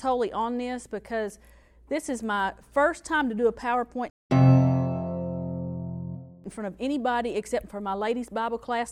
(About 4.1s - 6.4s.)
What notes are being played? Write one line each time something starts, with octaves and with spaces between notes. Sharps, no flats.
F2 C3 E5